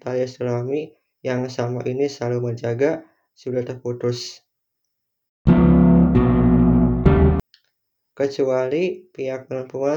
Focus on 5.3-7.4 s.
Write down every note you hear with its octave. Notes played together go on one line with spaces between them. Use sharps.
C#2 F3 B3
A#1 B2
D#2 C#3 G3